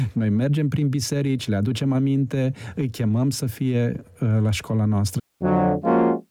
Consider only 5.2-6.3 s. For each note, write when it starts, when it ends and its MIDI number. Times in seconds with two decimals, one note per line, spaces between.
5.42 5.74 41
5.42 5.74 50
5.42 5.74 54
5.84 6.13 53
5.84 6.13 56
5.84 6.13 58
5.84 6.13 61
5.84 6.13 65
5.84 6.13 66